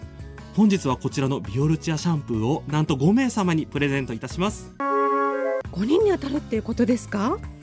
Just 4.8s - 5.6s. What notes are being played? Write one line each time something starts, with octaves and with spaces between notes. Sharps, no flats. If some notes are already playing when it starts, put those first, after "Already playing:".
Already playing: C#4 C#6
G#4
C#4
C5
E5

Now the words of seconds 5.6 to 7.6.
5人に当たるっていうことですか？